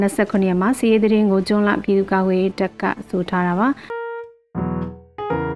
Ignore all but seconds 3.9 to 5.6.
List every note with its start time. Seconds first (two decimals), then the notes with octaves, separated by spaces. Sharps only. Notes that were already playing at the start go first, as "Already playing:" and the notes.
Already playing: A#4
4.55 E2 B2 F#3
5.18 G#4
5.30 E2 C#3 E3 A#4